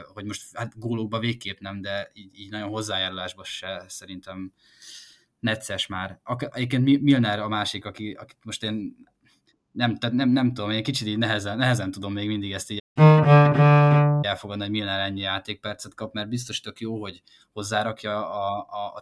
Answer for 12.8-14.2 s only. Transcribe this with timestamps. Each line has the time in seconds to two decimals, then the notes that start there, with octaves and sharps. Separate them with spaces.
12.98 D#3
13.26 D3
13.55 D3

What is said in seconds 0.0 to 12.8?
hogy most hát gólokba végképp nem, de így, így nagyon hozzájárulásban se szerintem necces már. Egyébként Milner a másik, aki, akit most én nem, tehát nem, nem tudom, én kicsit így nehezen, nehezen tudom még mindig ezt így